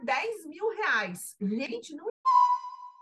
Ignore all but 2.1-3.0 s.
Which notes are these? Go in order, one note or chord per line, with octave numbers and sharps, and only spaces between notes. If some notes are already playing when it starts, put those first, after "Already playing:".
C6
B5